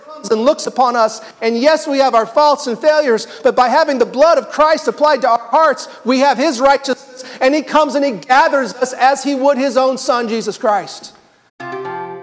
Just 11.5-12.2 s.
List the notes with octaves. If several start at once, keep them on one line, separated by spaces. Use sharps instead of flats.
C3 F4
G4
F3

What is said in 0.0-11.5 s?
comes and looks upon us. And yes, we have our faults and failures, but by having the blood of Christ applied to our hearts, we have His righteousness, and He comes and He gathers us as He would His own Son, Jesus Christ,